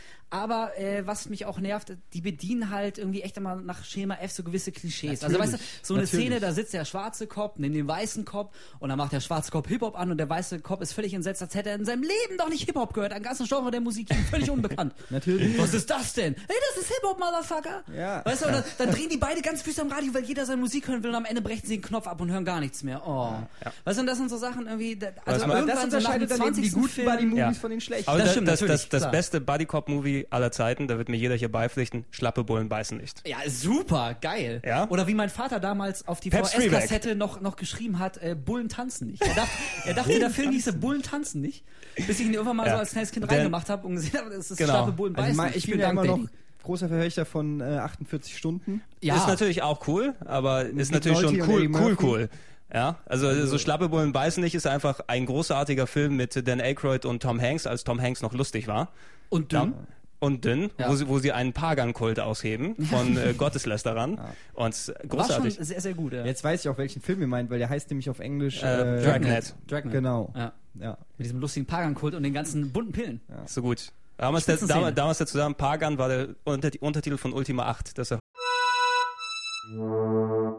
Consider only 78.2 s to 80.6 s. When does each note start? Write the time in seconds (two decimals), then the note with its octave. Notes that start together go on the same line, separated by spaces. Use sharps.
78.37 B4 E6
79.17 E6
79.66 A2